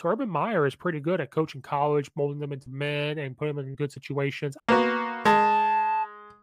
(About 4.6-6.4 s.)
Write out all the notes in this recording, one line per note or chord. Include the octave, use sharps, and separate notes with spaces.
A#3 B3 F#4
G#3 A5